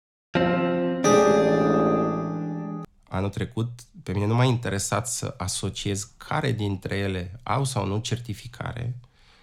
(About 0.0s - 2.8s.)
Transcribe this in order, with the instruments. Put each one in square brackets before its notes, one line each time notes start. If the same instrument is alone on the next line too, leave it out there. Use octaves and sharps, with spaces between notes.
[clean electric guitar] F3 C4
[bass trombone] A1 [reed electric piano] E3 G#3 [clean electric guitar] D4 [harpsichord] G4 G#4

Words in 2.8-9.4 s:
anul trecut pe mine nu m-a interesat să asociez care dintre ele au sau nu certificare,